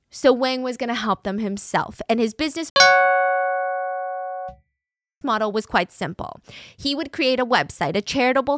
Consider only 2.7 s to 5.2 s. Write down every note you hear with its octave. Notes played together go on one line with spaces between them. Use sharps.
C#5 F#5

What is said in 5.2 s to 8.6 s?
model was quite simple. He would create a website, a charitable